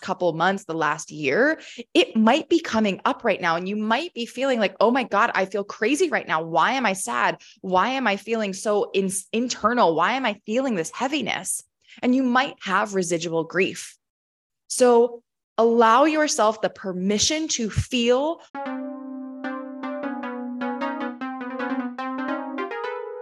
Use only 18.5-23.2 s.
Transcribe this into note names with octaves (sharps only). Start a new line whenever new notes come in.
C#4
C4 D4
C4 D4
C4 D4
B3 C#4
B3 C#4
B3 C#4
C#4 D#4
B3 C#4
C4
B3
C4
B3 C#4
C4
B3
C4
C4 D4
C#4 D#4
F4 G4
G#4 A#4
A4 B4